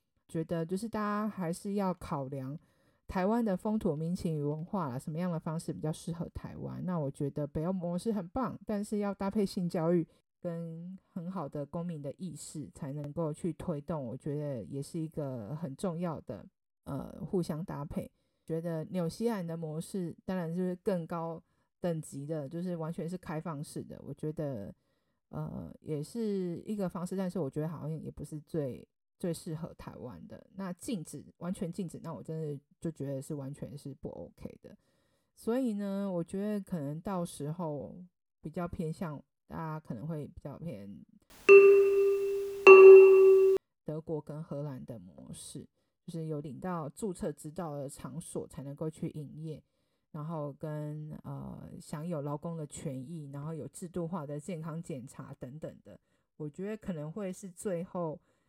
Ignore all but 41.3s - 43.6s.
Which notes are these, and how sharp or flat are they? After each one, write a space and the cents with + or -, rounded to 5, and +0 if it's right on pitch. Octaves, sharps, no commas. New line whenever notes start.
G4 +20
G4 -35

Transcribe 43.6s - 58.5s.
德国跟荷兰的模式，就是有领到注册执照的场所才能够去营业。然后跟呃享有劳工的权益，然后有制度化的健康检查等等的，我觉得可能会是最后